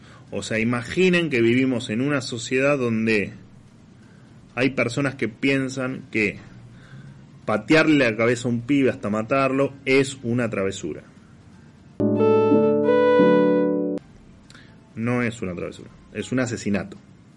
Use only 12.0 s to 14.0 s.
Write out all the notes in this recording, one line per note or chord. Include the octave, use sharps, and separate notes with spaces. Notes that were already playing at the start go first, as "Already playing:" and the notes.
Already playing: A2 G#3 D4 F#4
A4
D3 A3 D4
B4
D3 F#3 A3 D4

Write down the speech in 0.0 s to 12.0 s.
O sea, imaginen que vivimos en una sociedad donde hay personas que piensan que patearle la cabeza a un pibe hasta matarlo es una travesura.